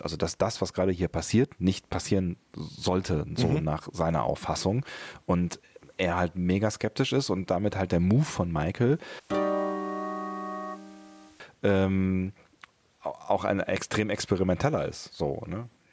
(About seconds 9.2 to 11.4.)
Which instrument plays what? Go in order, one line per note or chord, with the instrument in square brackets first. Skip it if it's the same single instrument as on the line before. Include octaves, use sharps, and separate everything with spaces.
[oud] G3 D5 [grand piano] D#4 G4 [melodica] F#4 D#5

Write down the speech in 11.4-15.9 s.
ähm, auch ein extrem experimenteller ist. So, ne?